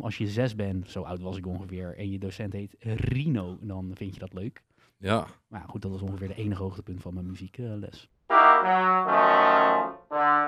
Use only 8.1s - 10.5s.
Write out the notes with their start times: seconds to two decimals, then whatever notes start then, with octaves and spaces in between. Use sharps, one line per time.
8.30 A#3 D#4 E4 F#4 G4
8.62 F#3
9.06 D#3 F3 F#3 A3 C#4
10.12 D3